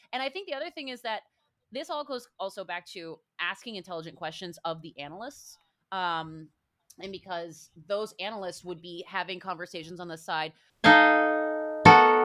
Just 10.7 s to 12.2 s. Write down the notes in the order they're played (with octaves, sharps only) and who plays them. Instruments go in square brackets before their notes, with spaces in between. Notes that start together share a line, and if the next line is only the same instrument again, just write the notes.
[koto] D#4 A4 D#5 F5 G#5
B3 F#4 A4 A#4